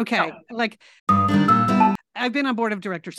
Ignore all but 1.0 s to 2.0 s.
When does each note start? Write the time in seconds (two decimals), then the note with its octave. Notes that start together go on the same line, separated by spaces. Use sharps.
1.09 G2 D#6
1.28 D#3 G3 A#3 D4
1.48 A#2 E6
1.68 G3 B3 E4
1.80 A5